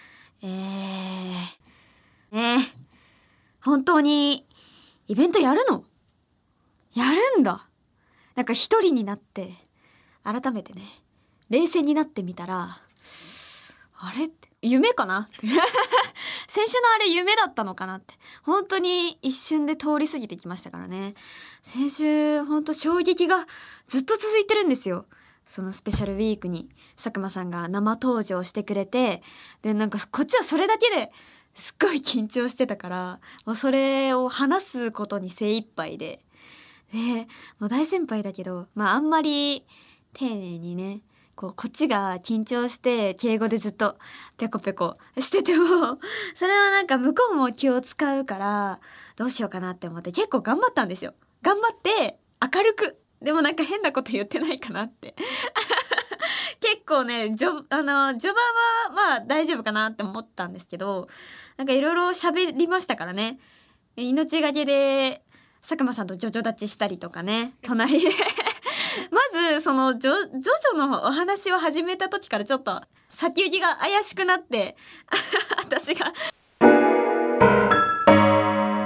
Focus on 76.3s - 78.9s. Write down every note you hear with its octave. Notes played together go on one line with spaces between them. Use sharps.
A#3 B3 D4 E4 F#4 G#4
C2 G#3 A#4 B4
E6 G#6
G#2 C#5 D#5